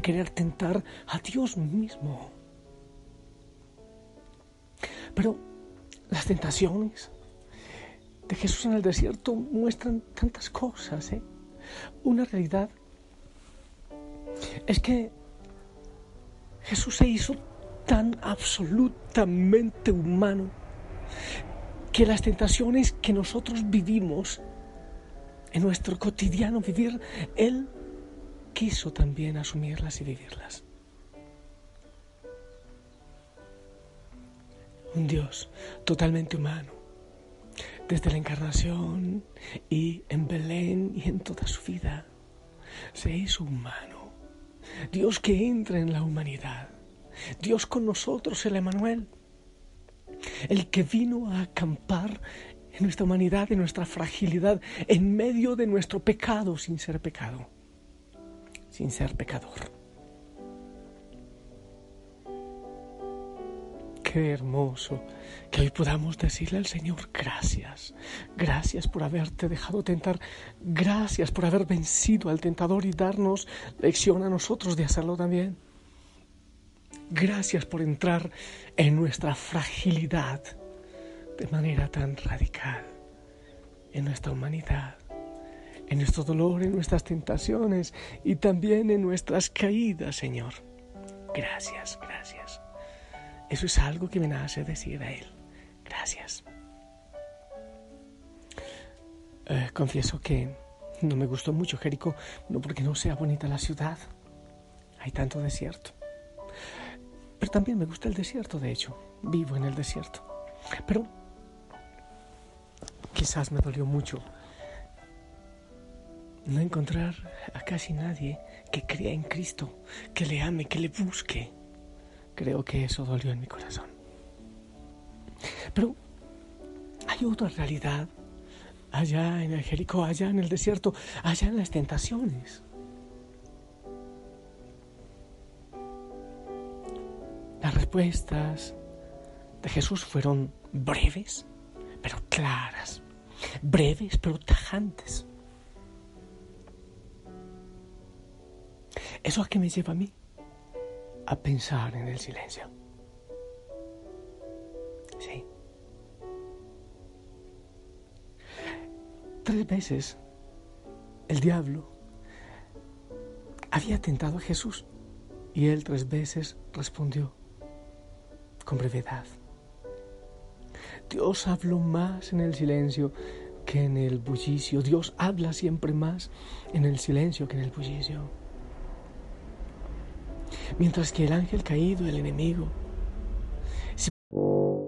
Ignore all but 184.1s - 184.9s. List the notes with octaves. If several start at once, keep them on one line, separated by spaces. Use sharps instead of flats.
G1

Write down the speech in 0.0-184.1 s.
querer tentar a Dios mismo. Pero las tentaciones, de Jesús en el desierto muestran tantas cosas. ¿eh? Una realidad es que Jesús se hizo tan absolutamente humano que las tentaciones que nosotros vivimos en nuestro cotidiano vivir, Él quiso también asumirlas y vivirlas. Un Dios totalmente humano desde la encarnación y en Belén y en toda su vida. Se hizo humano. Dios que entra en la humanidad. Dios con nosotros, el Emanuel. El que vino a acampar en nuestra humanidad, en nuestra fragilidad, en medio de nuestro pecado sin ser pecado, sin ser pecador. Hermoso que hoy podamos decirle al Señor gracias, gracias por haberte dejado tentar, gracias por haber vencido al tentador y darnos lección a nosotros de hacerlo también. Gracias por entrar en nuestra fragilidad de manera tan radical, en nuestra humanidad, en nuestro dolor, en nuestras tentaciones y también en nuestras caídas, Señor. Gracias, gracias. Eso es algo que me nace decir a Él. Gracias. Eh, confieso que no me gustó mucho Jericó, no porque no sea bonita la ciudad. Hay tanto desierto. Pero también me gusta el desierto, de hecho. Vivo en el desierto. Pero quizás me dolió mucho no encontrar a casi nadie que crea en Cristo, que le ame, que le busque. Creo que eso dolió en mi corazón. Pero hay otra realidad allá en el Jericó, allá en el desierto, allá en las tentaciones. Las respuestas de Jesús fueron breves, pero claras, breves, pero tajantes. ¿Eso a qué me lleva a mí? A pensar en el silencio. Sí. Tres veces el diablo había tentado a Jesús y él tres veces respondió con brevedad. Dios habló más en el silencio que en el bullicio. Dios habla siempre más en el silencio que en el bullicio. Mientras que el ángel caído, el enemigo, se